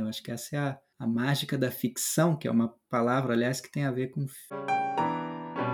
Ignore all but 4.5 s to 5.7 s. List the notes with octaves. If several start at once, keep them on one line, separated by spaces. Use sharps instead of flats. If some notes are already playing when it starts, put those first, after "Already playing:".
Already playing: C#3 G3 C#4
G5
E3 B3 D4 A#5
B2 G3 C#4